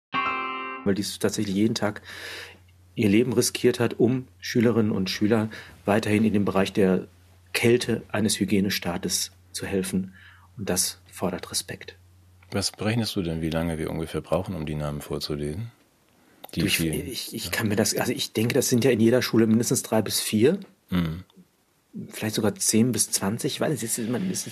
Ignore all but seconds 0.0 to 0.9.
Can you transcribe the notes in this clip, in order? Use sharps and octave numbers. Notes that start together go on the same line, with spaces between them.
C4 G4 C5 C#6
E6